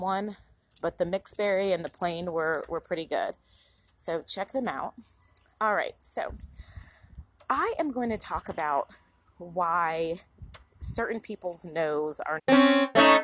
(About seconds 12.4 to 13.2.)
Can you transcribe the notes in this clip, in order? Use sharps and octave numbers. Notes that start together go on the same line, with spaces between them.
C4 C#4
A3 C#4 D#4